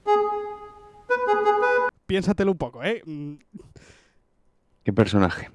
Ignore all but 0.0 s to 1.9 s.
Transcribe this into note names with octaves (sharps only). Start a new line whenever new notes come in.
G#4
B4
G#4
G#4
B4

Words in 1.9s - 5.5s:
piénsatelo un poco, ¿eh? Qué personaje.